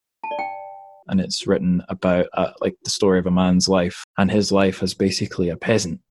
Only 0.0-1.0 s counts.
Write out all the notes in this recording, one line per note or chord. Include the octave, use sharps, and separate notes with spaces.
A5
D5
G5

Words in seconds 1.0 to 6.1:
and it's written about uh, like the story of a man's life, and his life as basically a peasant.